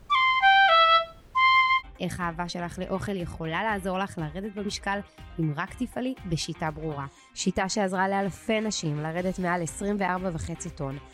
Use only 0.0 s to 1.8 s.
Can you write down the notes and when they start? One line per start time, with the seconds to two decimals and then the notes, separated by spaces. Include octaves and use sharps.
0.10 D6
0.15 C6
0.42 G5
0.68 E5
1.35 C6